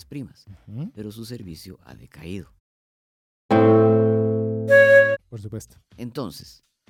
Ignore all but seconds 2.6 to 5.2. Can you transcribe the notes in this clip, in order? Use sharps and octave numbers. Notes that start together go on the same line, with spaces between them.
A2 C4
C#5